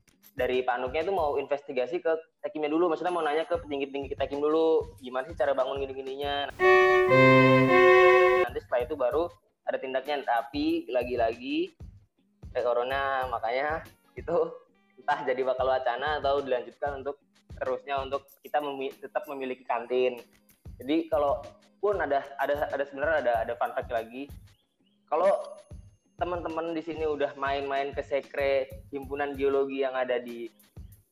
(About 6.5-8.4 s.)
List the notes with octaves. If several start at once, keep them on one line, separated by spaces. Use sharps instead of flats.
F#4 D5
C3 C5
F#4 C5